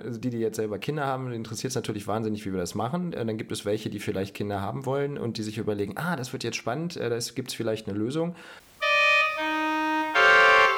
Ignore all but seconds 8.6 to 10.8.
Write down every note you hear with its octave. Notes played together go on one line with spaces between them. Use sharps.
D5 D#5
D#4
G4 A4 C5 C#5 F5 G5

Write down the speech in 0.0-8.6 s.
Also die, die jetzt selber Kinder haben, interessiert es natürlich wahnsinnig, wie wir das machen. Äh, dann gibt es welche, die vielleicht Kinder haben wollen und die sich überlegen, ah, das wird jetzt spannend, äh, da gibt es vielleicht eine Lösung.